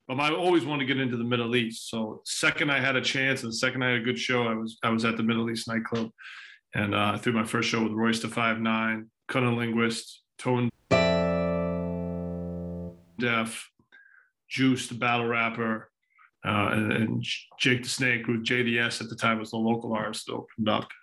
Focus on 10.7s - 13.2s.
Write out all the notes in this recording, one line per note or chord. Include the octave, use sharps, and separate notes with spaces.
F2 D5 E5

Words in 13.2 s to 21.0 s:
Deaf, Juice the battle rapper, uh, and, and Jake the Snake, who JDS at the time was the local artist that opened up.